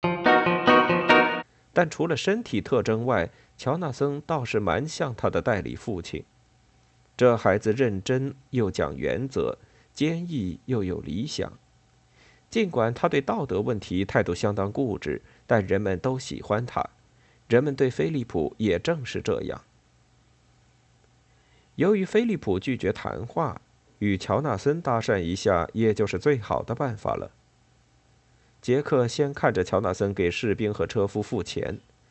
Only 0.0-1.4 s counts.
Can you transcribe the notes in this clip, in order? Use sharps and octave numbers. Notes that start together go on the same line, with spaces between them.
F3
B3 D#4 F#4 A#4
F3
B3 D#4 F#4 A#4
F3
B3 D#4 F#4 A#4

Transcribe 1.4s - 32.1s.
但除了身体特征外，乔纳森倒是蛮像他的代理父亲。这孩子认真又讲原则，坚毅又有理想。尽管他对道德问题态度相当固执，但人们都喜欢他。人们对菲利普也正是这样。由于菲利普拒绝谈话，与乔纳森搭讪一下，也就是最好的办法了。杰克先看着乔纳森给士兵和车夫付钱。